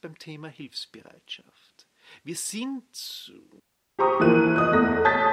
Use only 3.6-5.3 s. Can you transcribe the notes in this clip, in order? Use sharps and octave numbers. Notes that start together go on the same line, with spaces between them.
G4 C5 A#5 C#6 D#6
E3 F3 A#3 F#6 D#7
D#5 D#6 F#6
E2 A3 A#6
C#5 A5 D#6 G6 A6 B6